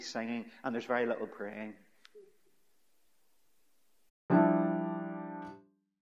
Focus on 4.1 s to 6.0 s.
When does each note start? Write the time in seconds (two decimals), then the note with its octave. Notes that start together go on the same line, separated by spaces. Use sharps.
4.30 F3 G3 D4 E4